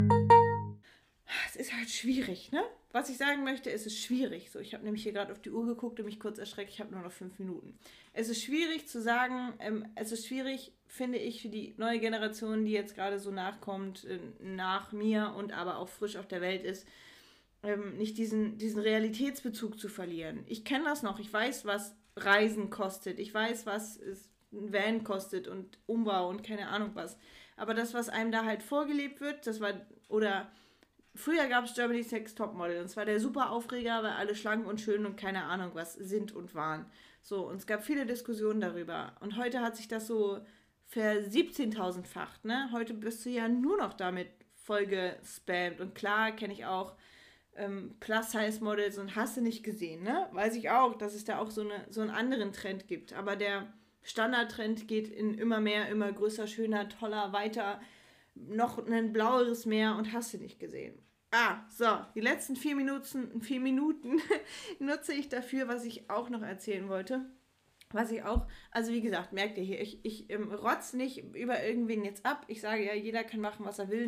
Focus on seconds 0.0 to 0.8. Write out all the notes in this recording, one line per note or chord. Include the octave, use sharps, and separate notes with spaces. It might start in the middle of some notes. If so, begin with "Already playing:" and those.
Already playing: G#2 D#3 G#3
A#4 A#5
A#4 A#5